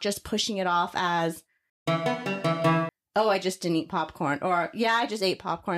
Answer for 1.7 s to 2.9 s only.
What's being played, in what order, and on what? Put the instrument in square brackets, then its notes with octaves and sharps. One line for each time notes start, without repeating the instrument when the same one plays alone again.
[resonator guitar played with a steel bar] E3
B3
G3
E3
E3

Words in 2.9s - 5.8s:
oh, I just didn't eat popcorn or yeah, I just ate popcorn.